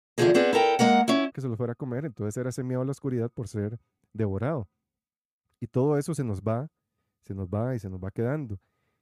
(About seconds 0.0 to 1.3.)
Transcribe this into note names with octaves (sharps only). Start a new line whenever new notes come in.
E2 D3 D#3 F3 G#4 D#5
B3 C4 D4 G#4
E4 A4 A#4 G5
G#3 A#3 A#4 F#5
C#4 E4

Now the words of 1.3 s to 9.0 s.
que se lo fuera a comer, entonces era ese a la oscuridad por ser devorado. Y todo eso se nos va, se nos va y se nos va quedando.